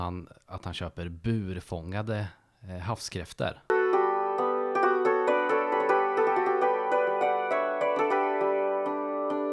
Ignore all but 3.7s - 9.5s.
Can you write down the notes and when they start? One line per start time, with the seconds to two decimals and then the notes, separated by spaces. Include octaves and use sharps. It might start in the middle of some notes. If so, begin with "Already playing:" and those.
Already playing: B3 F#4 A4 B4
3.93 G3 G4
4.38 B3
4.75 G4
4.82 B3 F#4
5.05 A4 C#5
5.27 D4 B4 D5
5.49 A4 C#5
5.72 G3 B4
5.80 C#5
5.89 G4 B4
6.17 B3 A4
6.27 G4
6.36 F#4
6.46 G4
6.61 G3 G4 B4
6.92 B4 D5
7.07 G3
7.21 D5 F#5
7.51 D4 C#5 E5
7.81 B4 D5
7.96 D4 A4
8.10 G4 B4
8.41 G3
8.86 D4
9.30 D4